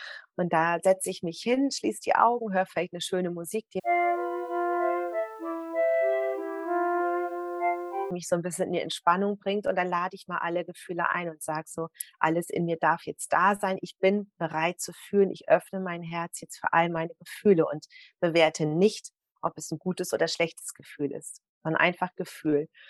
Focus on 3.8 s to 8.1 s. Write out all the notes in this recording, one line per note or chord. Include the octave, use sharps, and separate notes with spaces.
F4 D5 F5
B4
F4
C5 E5
A4 E5
E4 D5
C5 E5
G4
E4
F4
C5
F4
C5 F5 A5
G4 G5 B5